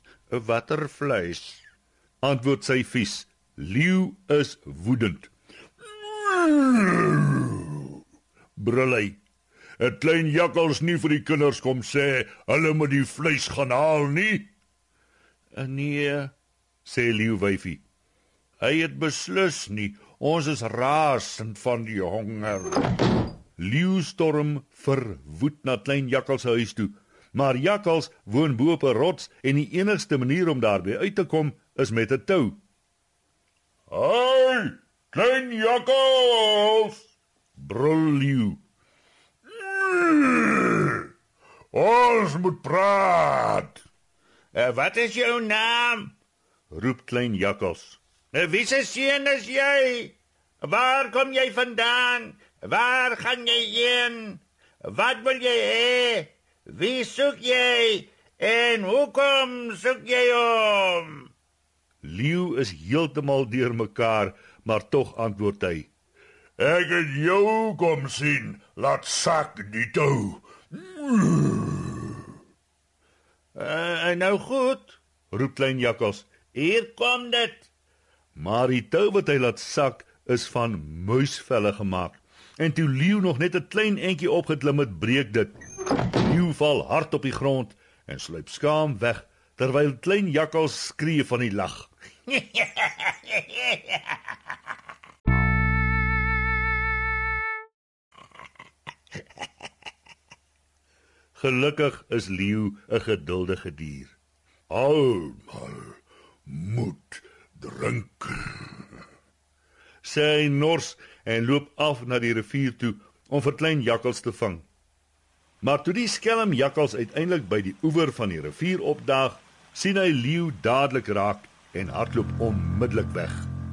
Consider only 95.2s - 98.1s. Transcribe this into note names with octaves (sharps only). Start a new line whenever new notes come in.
B1 A4